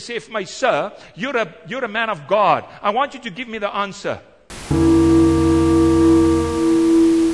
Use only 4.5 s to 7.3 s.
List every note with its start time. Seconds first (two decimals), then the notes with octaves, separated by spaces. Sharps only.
4.71 E2 D3 A#3 C#4 E4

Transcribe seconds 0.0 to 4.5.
sê vir my, "Sir, you're a you're a man of God. I want you to give me the answer."